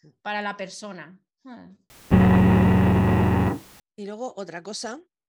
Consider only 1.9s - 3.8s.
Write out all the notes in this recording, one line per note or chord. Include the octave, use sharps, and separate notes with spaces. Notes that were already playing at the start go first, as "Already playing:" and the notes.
F1 A2 F#3